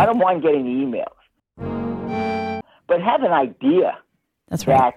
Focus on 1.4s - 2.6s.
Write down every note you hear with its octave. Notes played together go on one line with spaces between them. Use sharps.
F#1 G#3 A#3
F#2 A3 G5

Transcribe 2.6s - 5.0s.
but have an idea That's right.